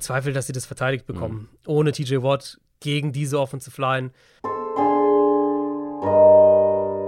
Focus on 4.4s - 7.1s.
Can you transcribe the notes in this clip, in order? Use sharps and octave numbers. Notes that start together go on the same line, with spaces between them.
A4 C5
D3 G#4 G5 C6
G2 A#4 B4 D#5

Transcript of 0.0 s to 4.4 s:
Zweifel, dass sie das verteidigt bekommen. Mhm. Ohne TJ Watt gegen diese Offensive Line.